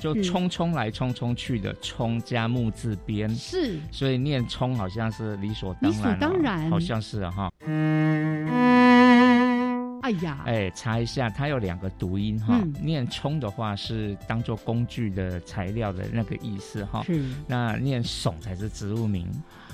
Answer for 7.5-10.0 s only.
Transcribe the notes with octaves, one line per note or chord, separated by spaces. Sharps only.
D#3
B3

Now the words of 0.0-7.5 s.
就匆匆来匆匆去的冲加木字边，是，所以念冲好像是理所当然，理所当然，好像是哈。